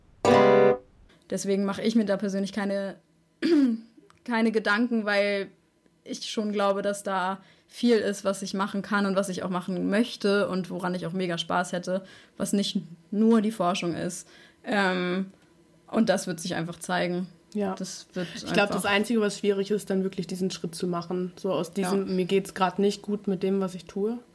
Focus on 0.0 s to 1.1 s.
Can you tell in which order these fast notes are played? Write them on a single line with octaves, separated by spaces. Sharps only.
G3 B3 C#3 G#3